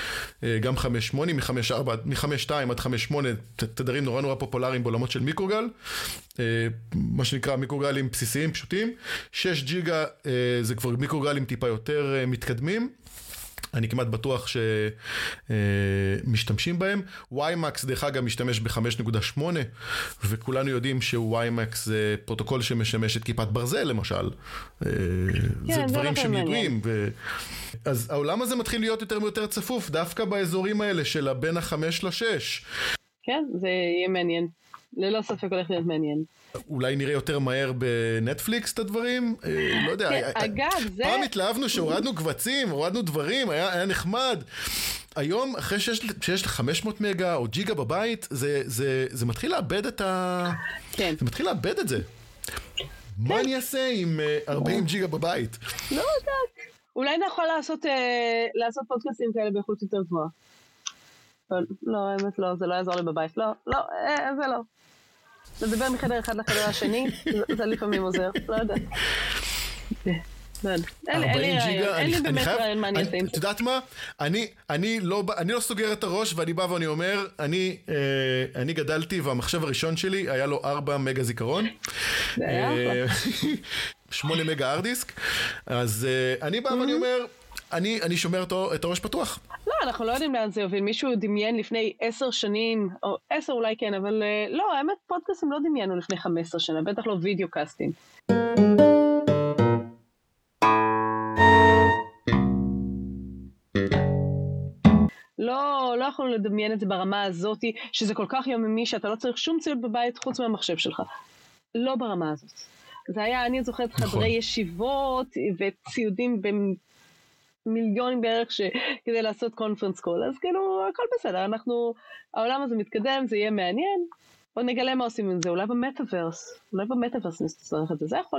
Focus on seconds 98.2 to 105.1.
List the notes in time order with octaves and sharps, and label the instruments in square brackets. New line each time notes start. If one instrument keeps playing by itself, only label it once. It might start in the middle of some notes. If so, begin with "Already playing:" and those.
[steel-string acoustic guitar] A#3
G#3
D4
D3
A#2
[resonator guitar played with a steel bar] A2
[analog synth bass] F#2 [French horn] A3 [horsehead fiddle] A#5
[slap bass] C2 A#2
G2
F#1 C#3
A#1 E2 G#3 A3